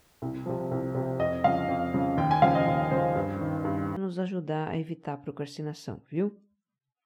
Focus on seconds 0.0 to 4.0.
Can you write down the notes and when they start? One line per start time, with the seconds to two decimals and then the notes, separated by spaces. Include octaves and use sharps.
0.22 C2
0.46 C3 F3
0.71 C2
0.95 C3
1.00 F3
1.19 F2 D#5
1.44 C#3 F3 F5
1.68 F2
1.94 C#3 F3
2.17 D#2 G5
2.31 G#5
2.42 C#3 F3 F5
2.55 D#5
2.68 D#2
2.91 C#3 F3 C5
3.16 G2
3.41 D#3
3.65 G2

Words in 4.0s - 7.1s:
nos ajudar a evitar a procrastinação, viu?